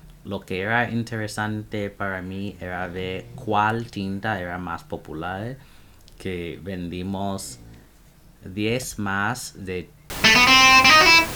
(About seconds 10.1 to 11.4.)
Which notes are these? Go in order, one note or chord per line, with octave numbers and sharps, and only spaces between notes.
A3
B3
C4
C4
D#4
F#4
E4